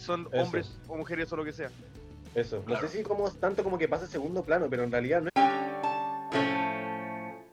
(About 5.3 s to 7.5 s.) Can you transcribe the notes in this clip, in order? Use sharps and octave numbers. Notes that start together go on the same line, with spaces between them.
D3 G3 C#4 G5
A5
A2 F3 A3 C#4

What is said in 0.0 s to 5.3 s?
son Eso. hombres o mujeres o lo que sea. Eso. Claro. No sé si como tanto como que pasa a segundo plano, pero en realidad no